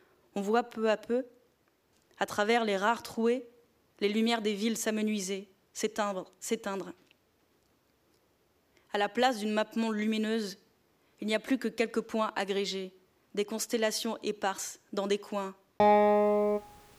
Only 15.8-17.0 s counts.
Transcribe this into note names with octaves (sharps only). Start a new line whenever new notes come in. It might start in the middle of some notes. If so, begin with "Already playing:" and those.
Already playing: G#3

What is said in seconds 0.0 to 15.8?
on voit peu à peu, à travers les rares trouées, les lumières des villes s'amenuiser, s'éteindre, s'éteindre. À la place d'une map monde lumineuse, il n'y a plus que quelques points agrégés, des constellations éparses dans des coins